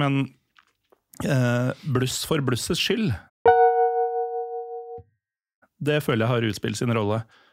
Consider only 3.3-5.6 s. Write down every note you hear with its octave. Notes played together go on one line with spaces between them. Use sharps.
A#4 F#5